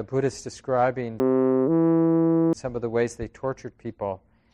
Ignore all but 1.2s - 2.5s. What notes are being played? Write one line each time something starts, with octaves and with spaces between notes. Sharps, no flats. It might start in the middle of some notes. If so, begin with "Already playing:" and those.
Already playing: C3
E3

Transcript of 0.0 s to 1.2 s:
Buddha is describing